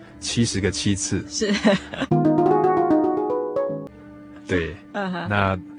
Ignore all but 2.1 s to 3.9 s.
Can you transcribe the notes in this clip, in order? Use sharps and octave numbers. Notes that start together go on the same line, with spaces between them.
D#3 G#3 B3 F4
D#4
F4
F#4
G#4
F#4
F4
D#4
F#4
G#4
B4
C#5
D#3 G#3 C#4